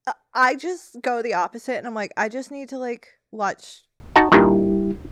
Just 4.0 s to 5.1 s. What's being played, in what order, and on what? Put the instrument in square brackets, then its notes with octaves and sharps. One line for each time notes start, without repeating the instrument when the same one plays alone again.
[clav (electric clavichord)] D#4 F#4 A5
[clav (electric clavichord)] G2 A#2 D#3 [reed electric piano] G3 E4 G4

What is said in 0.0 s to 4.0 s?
I just go the opposite and I'm like, I just need to like watch